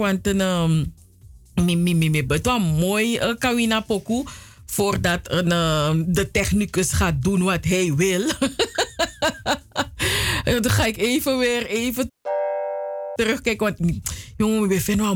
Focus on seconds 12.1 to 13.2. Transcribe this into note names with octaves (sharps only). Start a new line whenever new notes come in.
B4 D5 F#5 G5 A#5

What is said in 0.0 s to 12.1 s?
want um, mi, mi, mi. Het was mooi, uh, Kawina Poku. Voordat een, de technicus gaat doen wat hij wil. Dan ga ik even weer even